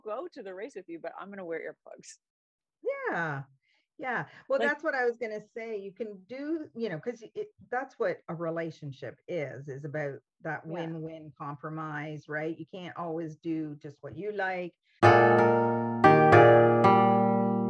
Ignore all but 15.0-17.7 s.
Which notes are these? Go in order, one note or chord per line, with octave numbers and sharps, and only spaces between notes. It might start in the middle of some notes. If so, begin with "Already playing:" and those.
A#2 G#3 A4 F#5
A#4
D#3 G4
A#2 G#4 D5 F#5
G3